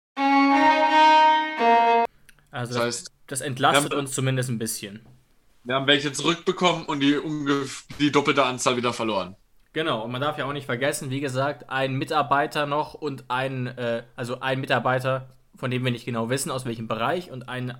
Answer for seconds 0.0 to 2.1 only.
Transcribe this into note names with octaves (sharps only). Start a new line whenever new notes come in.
C#4
D#4
D#4
A#3